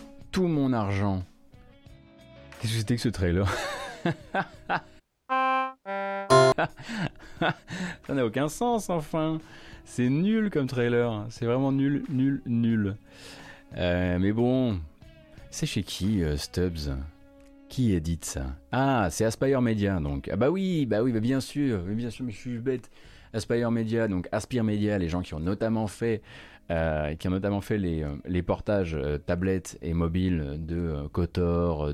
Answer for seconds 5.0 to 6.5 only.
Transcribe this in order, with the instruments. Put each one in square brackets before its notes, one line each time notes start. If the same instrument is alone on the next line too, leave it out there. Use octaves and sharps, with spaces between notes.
[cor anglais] C4
G3
[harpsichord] C3 [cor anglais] F4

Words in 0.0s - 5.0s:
tout mon argent. Qu'est-ce que c'était que ce trailer?